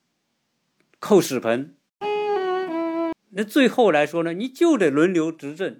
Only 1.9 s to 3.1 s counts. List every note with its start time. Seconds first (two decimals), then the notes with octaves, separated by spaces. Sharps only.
2.02 G#4
2.36 F#4
2.71 E4